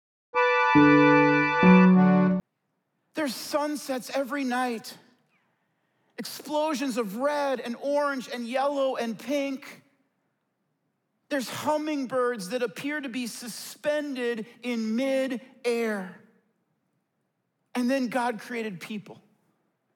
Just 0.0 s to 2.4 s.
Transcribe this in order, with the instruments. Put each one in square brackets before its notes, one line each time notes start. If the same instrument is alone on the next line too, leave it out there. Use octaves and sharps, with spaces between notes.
[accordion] B4 A5 D6
[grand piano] D3
F#3 D7
[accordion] D3 D4 F#4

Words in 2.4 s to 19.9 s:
There's sunsets every night, explosions of red and orange and yellow and pink. There's hummingbirds that appear to be suspended in mid air. And then God created people,